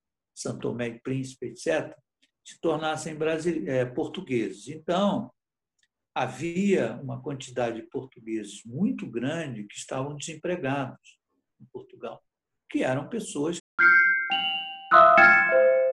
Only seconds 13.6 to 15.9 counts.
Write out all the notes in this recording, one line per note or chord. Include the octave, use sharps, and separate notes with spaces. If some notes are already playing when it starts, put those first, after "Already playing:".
F6 G6 C7 C#7
G5 F7 F#7
E5 F5 C6 D#6 E6 F#6
G5 F6 G#6 A6 C#7 E7
C5 E5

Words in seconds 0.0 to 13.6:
São Tomé e Príncipe, etc., se tornassem é, portugueses. Então, havia uma quantidade de portugueses muito grande que estavam desempregados em Portugal que eram pessoas